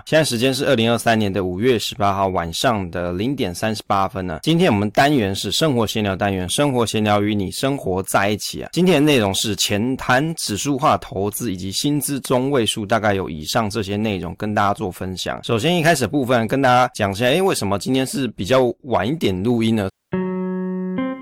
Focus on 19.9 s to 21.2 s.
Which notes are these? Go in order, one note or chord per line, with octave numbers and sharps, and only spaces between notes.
F#3
C4